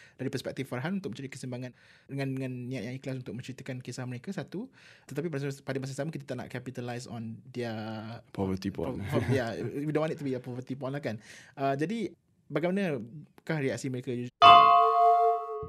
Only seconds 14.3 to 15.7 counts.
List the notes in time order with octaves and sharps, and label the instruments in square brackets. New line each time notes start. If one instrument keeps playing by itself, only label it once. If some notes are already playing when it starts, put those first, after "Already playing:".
[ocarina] A4 [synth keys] F5 [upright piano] C6 E7 F#7 [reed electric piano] C#6 D#6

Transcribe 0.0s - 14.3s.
dari perspektif Farhan untuk mencari keseimbangan dengan dengan niat yang ikhlas untuk menceritakan kisah mereka satu tetapi pada, pada masa sama kita tak nak capitalize on dia poverty porn po, po, yeah we don't want it to be a poverty porn lah kan uh, jadi bagaimana kah reaksi mereka?